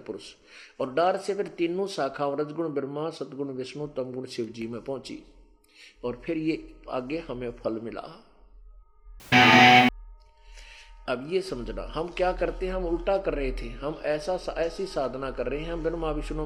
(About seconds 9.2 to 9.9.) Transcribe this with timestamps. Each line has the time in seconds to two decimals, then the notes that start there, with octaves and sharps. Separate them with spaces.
9.32 B2
9.43 A2
9.52 B2